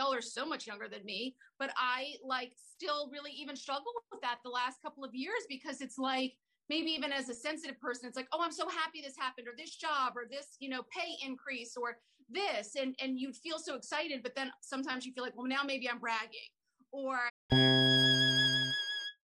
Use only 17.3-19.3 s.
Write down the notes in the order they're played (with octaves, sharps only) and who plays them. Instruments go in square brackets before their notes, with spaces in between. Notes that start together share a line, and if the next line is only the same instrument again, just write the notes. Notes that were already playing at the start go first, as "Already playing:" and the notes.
[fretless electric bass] C3 [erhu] G#6